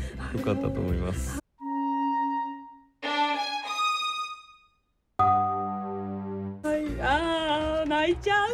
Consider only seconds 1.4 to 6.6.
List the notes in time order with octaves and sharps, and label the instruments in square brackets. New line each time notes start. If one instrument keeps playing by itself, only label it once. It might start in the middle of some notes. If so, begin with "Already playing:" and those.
[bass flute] C#4 [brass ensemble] A#5
[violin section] D4
G#5
D#6
[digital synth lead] G2 [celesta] F#5 D#6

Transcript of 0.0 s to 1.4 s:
よかったと思います。